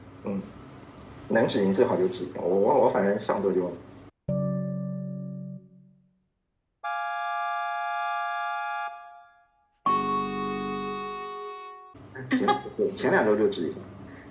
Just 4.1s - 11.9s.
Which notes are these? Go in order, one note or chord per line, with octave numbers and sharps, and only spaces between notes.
C#3 F#3 D5
F5 G#5 D6
G1 F#4 G#4 C#6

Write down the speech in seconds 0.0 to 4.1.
嗯，能止盈最好就止盈，我我我反正上周就